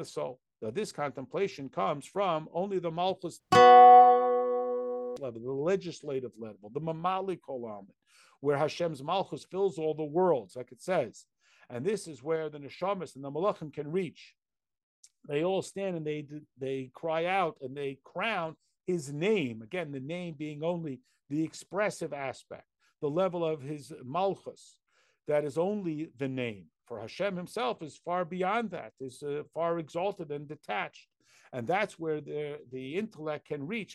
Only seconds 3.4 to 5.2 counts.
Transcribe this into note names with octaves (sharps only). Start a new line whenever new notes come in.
B3 F#4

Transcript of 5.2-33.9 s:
level, the legislative level, the Memaleh Kol Almin, where Hashem's Malchus fills all the worlds, like it says. And this is where the Neshamas and the Malachim can reach. They all stand and they they cry out and they crown his name. Again, the name being only the expressive aspect, the level of his Malchus, that is only the name for Hashem himself is far beyond that, is uh, far exalted and detached. And that's where the, the intellect can reach